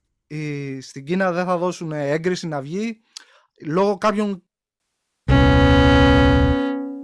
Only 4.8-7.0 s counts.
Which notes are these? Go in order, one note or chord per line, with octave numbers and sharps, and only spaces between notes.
D#1 C2 B3 C#4